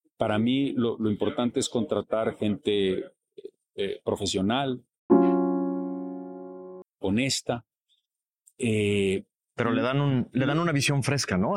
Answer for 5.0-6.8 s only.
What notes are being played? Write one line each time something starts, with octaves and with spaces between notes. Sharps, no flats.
F#3 C#4 F4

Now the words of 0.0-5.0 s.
para mí lo, importante es contratar gente eh, profesional,